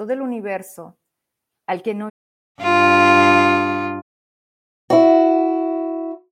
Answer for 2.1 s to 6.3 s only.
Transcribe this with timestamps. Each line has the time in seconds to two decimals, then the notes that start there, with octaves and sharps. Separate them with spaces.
2.62 G2 F4
4.90 E4 F#4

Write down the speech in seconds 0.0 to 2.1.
todo el universo al que no